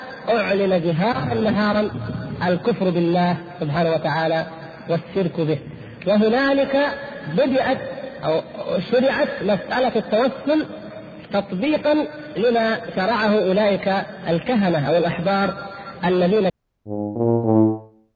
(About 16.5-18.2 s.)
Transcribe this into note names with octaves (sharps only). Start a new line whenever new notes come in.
G#2
A#2
A2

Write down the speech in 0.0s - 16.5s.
أعلن جهارا نهارا الكفر بالله سبحانه وتعالى والشرك به. وهنالك بدأت أو شرعت مسألة التوسل تطبيقا لما شرعه أولئك الكهنة أو الأحبار الذين